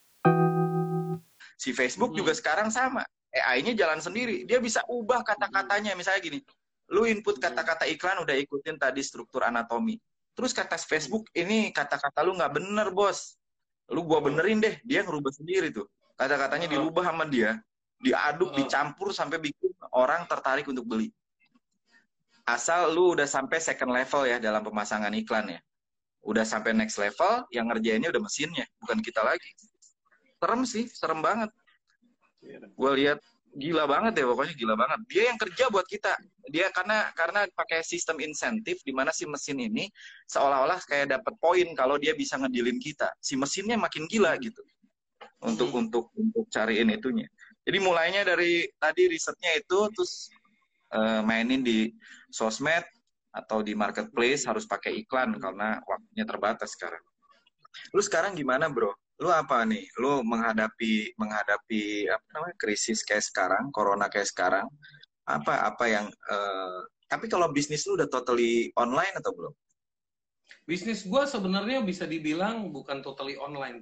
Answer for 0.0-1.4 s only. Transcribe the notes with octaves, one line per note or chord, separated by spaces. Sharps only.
E3 F#4 G5 D#6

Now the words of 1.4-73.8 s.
Si Facebook hmm. juga sekarang sama AI-nya jalan sendiri. Dia bisa ubah kata-katanya. Misalnya gini lu input kata-kata iklan udah ikutin tadi struktur anatomi. Terus kata Facebook ini kata-kata lu nggak bener bos. Lu gua benerin deh dia ngerubah sendiri tuh. Kata-katanya dirubah sama dia. Diaduk dicampur sampai bikin orang tertarik untuk beli. Asal lu udah sampai second level ya dalam pemasangan iklan ya. Udah sampai next level yang ngerjainnya udah mesinnya bukan kita lagi. Serem sih serem banget gue lihat gila banget ya pokoknya gila banget dia yang kerja buat kita dia karena karena pakai sistem insentif di mana si mesin ini seolah-olah kayak dapat poin kalau dia bisa ngedilin kita si mesinnya makin gila gitu untuk hmm. untuk untuk cariin itunya jadi mulainya dari tadi risetnya itu terus uh, mainin di sosmed atau di marketplace harus pakai iklan karena waktunya terbatas sekarang. Lu sekarang gimana, Bro? Lu apa nih? Lu menghadapi menghadapi apa namanya krisis kayak sekarang, corona kayak sekarang. Apa apa yang uh, tapi kalau bisnis lu udah totally online atau belum? Bisnis gue sebenarnya bisa dibilang bukan totally online,